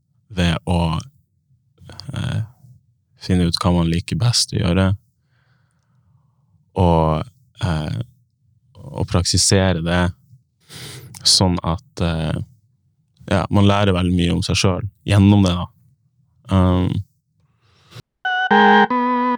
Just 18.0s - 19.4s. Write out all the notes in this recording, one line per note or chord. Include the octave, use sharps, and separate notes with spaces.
F#5
G#3 A#4 G5
B3